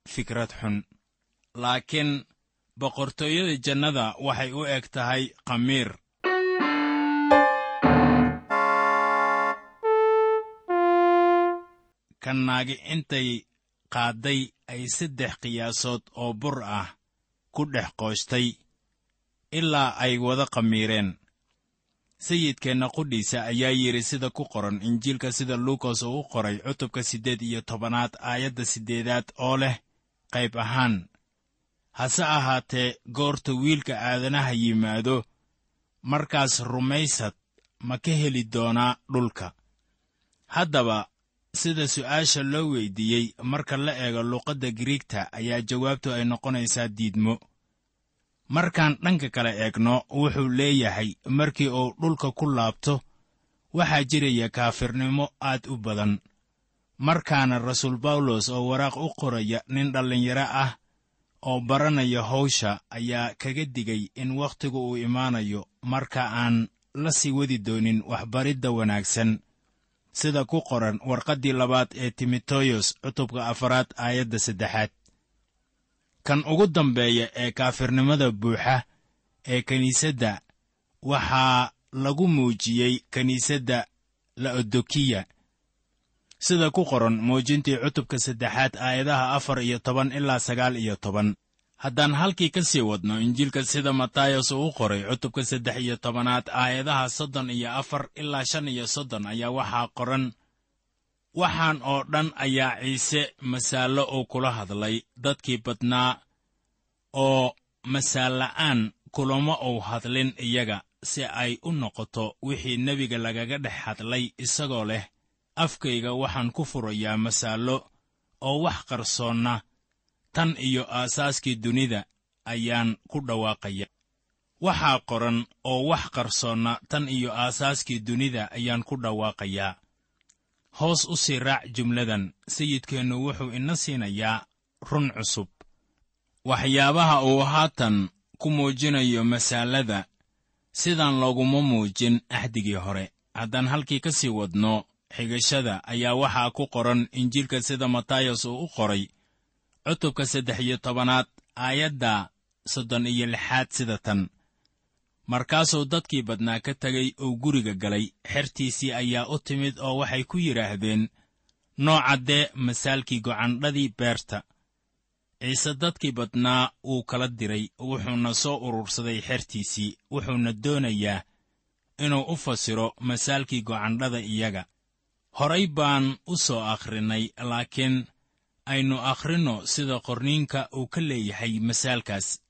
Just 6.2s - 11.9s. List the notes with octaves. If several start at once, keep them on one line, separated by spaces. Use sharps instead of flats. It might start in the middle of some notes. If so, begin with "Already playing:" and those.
F#4
D4 C6
C5 D5 G#5
D#1 D#2 D3 B3 C#4
G#3 C#4 F5 A5
A4
F4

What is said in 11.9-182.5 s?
ka naagi intay qaadday ay saddex qiyaasood oo bur ah ku dhex qooshtay ilaa ay wada khamiireen sayidkeenna qudhiisa ayaa yidhi sida ku qoran injiilka sida luukas uu u qoray cutubka siddeed iyo tobanaad aayadda siddeedaad oo leh qayb ahaan. Hase ahaatee goorta wiilka aadanaha yimaado markaas rumaysad ma ka heli doonaa dhulka. Haddaba sida su'aasha loo weyddiiyey marka la eego luuqadda giriigta ayaa jawaabtu ay noqonaysaa diidmo markaan dhanka kale eegno wuxuu leeyahay markii uu dhulka ku laabto waxaa jiraya kaafirnimo aad u badan. Markaana rasuul bawlos oo waraaq u qoraya nin dhallinyaro ah oo baranaya hawsha ayaa kaga digay in wakhtigu uu imaanayo marka aan la sii wadi doonin waxbaridda wanaagsan. Sida ku qoran warqaddii labaad ee timoteyos cutubka afaraad aayadda saddexaad kan ugu dambeeya ee kaafirnimada buuxa ee kiniisadda waxaa lagu muujiyey kiniisadda la'odokiya sida ku qoran muujintii cutubka saddexaad aayadaha afar iyo toban ilaa sagaal iyo toban. Haddaan halkii ka sii wadno injiilka sida matayos uu qoray cutubka saddex iyo tobanaad aayadaha soddon iyo afar ilaa shan iyo soddon ayaa waxaa qoran waxaan oo dhan ayaa ciise masaallo uu kula hadlay. Dadkii badnaa oo masaalla'aan kulama uu hadlin iyaga si ay u noqoto wixii nebiga lagaga dhex hadlay isagoo leh. Afkayga waxaan ku furayaa masaallo oo wax qarsoonna. Tan iyo aasaaskii dunida ayaan ku dhawaaqaya waxaa qoran oo wax qarsoonna tan iyo aasaaskii dunida ayaan ku dhawaaqayaa hoos u sii raac jumladan. Sayidkeennu wuxuu ina siinayaa run cusub. Waxyaabaha uu haatan ku muujinayo masaalada sidaan looguma muujin axdigii hore. Haddaan halkii ka sii wadno xigashada ayaa waxaa ku qoran injiilka sida matayos uu u qoray cutubka saddex iyo tobanaad aayadda soddon iyo lixaad sida tan markaasuu dadkii badnaa ka tegay uu guriga galay xertiisii ayaa u timid oo waxay ku yidhaahdeen noocaddee masaalkii gocandhadii beerta. Ciise dadkii badnaa wuu kala diray wuxuuna soo urursaday xertiisii wuxuuna doonayaa inuu u fasiro masaalkii gocandhada iyaga. Horay baan u soo akhrinay laakiin aynu akhrinno sida qorniinka uu ka leeyahay masaalkaas.